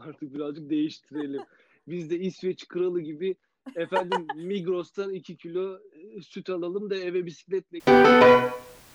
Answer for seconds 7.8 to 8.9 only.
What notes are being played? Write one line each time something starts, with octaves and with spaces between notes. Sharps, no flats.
B3 G4
B3 A4
B2 B4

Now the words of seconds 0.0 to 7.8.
artık birazcık değiştirelim. Biz de İsveç kralı gibi efendim Migros'tan 2 kilo e, süt alalım da eve bisikletle